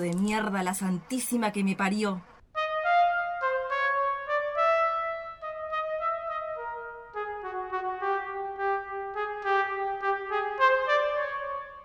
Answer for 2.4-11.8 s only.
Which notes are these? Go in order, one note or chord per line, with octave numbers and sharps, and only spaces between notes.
D#5
F5
C5
C#5
D5
E5
D#5
D#5
E5
D#5
A#4
G#4
F#4
F#4
G4
G4
G#4
G4
G4
G#4
C5
D5
C#5